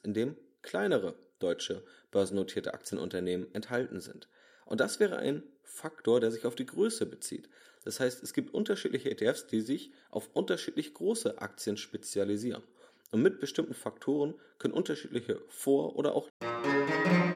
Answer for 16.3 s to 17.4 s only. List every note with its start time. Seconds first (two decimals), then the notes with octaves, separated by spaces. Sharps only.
16.41 A#2
16.64 C#3
16.87 D#3
17.05 F#3
17.10 F3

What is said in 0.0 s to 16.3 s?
in dem kleinere deutsche börsennotierte Aktienunternehmen enthalten sind. Und das wäre ein Faktor, der sich auf die Größe bezieht. Das heißt, es gibt unterschiedliche ETFs, die sich auf unterschiedlich große Aktien spezialisieren. Und mit bestimmten Faktoren können unterschiedliche Vor- oder auch